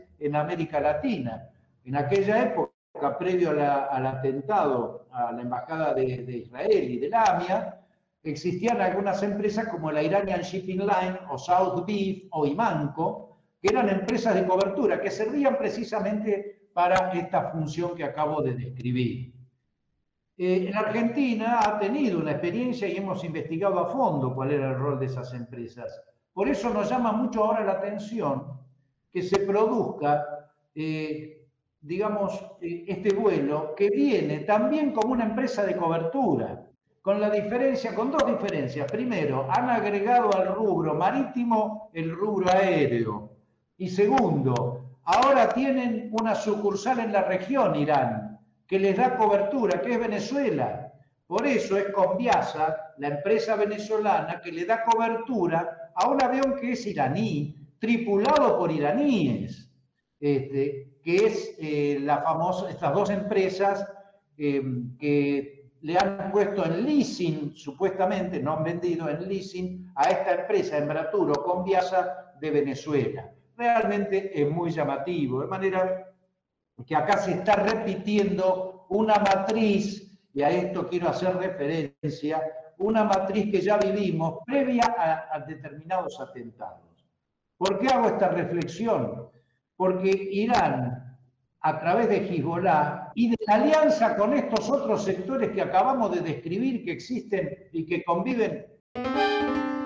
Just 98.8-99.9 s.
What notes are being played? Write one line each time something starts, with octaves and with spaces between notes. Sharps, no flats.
B3
C4
D4 G#4 D5 G5
D4
C4
D4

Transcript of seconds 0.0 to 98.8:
en América Latina. En aquella época, previo al atentado a la Embajada de, Israel y de la AMIA, existían algunas empresas como la Iranian Shipping Line o South Beef o Imanco, que eran empresas de cobertura que servían precisamente para esta función que acabo de describir. Eh, en Argentina ha tenido una experiencia y hemos investigado a fondo cuál era el rol de esas empresas. Por eso nos llama mucho ahora la atención que se produzca, eh, digamos, eh, este vuelo que viene también como una empresa de cobertura, con la diferencia, con dos diferencias. Primero, han agregado al rubro marítimo el rubro aéreo. Y segundo, ahora tienen una sucursal en la región, Irán, que les da cobertura, que es Venezuela. Por eso es Conviasa, la empresa venezolana, que le da cobertura a un avión que es iraní, tripulado por iraníes, este, que es eh, la famosa, estas dos empresas em, que le han puesto en leasing, supuestamente, no han vendido en leasing, a esta empresa, Embraturo, Conviasa de Venezuela. Realmente es muy llamativo, de manera que acá se está repitiendo una matriz y a esto quiero hacer referencia, una matriz que ya vivimos previa a, determinados atentados. ¿Por qué hago esta reflexión? Porque Irán, a través de Hezbollah y de la alianza con estos otros sectores que acabamos de describir que existen y que conviven,